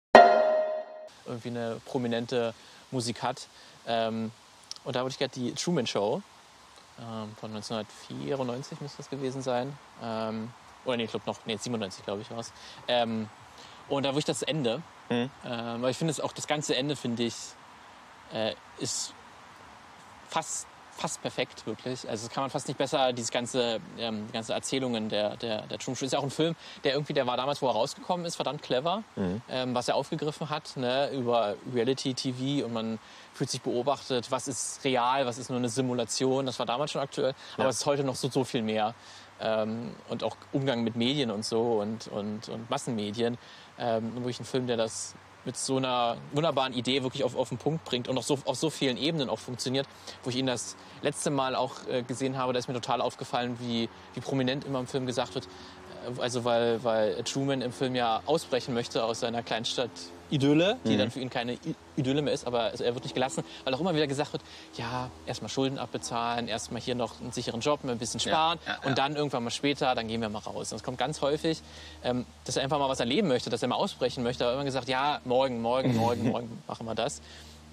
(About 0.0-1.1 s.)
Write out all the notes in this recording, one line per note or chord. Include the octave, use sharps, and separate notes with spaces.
D#5 F5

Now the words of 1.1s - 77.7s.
irgendwie eine prominente Musik hat. Ähm, und da würde ich gerne die Truman Show ähm, von 1994 müsste das gewesen sein. Ähm, oder nee, ich glaube noch, nee, 97 glaube ich war es. Ähm, und da würde ich das Ende, Mhm. ähm, weil ich finde es auch, das ganze Ende finde ich, äh, ist fast fast perfekt, wirklich. Also das kann man fast nicht besser, dieses ganze, ähm, die ganze Erzählungen der, der, der Show. Ist ja auch ein Film, der irgendwie, der war damals, wo er rausgekommen ist, verdammt clever, ähm, was er aufgegriffen hat, ne, über Reality-TV und man fühlt sich beobachtet, was ist real, was ist nur eine Simulation. Das war damals schon aktuell, aber es ist heute noch so, so viel mehr. Ähm, und auch Umgang mit Medien und so und, und, und Massenmedien. Ähm, wirklich ein Film, der das mit so einer wunderbaren Idee wirklich auf, auf den Punkt bringt und auch so, auf so vielen Ebenen auch funktioniert, wo ich ihn das letzte Mal auch äh, gesehen habe, da ist mir total aufgefallen, wie, wie prominent immer im Film gesagt wird, also weil, weil Truman im Film ja ausbrechen möchte aus seiner Kleinstadt Idylle, die dann für ihn keine Idylle mehr ist, aber also er wird nicht gelassen, weil auch immer wieder gesagt wird, ja, erstmal Schulden abbezahlen, erstmal hier noch einen sicheren Job, ein bisschen sparen ja, ja. und dann irgendwann mal später, dann gehen wir mal raus. Und es kommt ganz häufig, ähm, dass er einfach mal was erleben möchte, dass er mal ausbrechen möchte, aber immer gesagt, ja, morgen, morgen, morgen, morgen machen wir das.